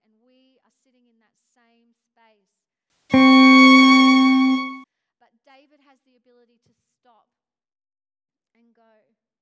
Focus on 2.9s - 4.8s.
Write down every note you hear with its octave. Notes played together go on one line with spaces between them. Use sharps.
C4 C#6